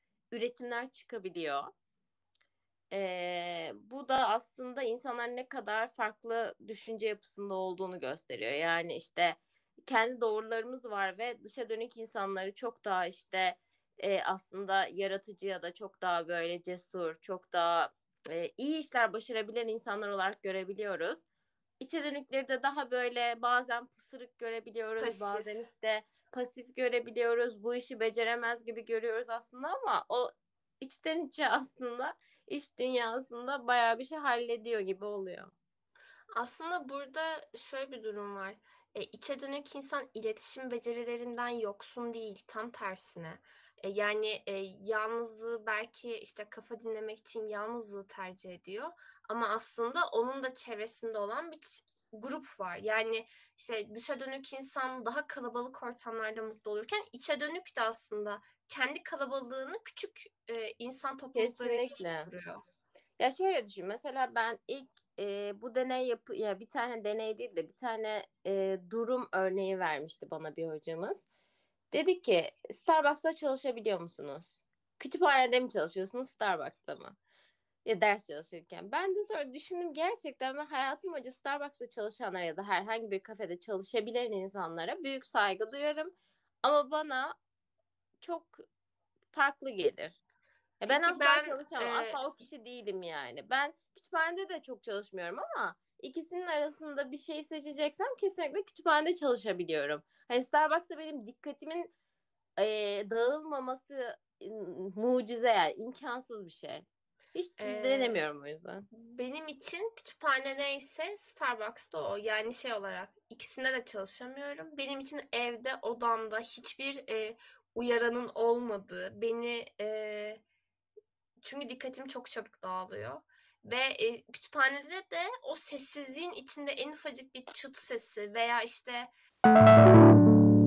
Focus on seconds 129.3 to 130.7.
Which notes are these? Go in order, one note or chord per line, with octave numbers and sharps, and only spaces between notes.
A3 F#5
E5
A2
E5
A2 D5
F#4
A2 E4
D4
F#3
A3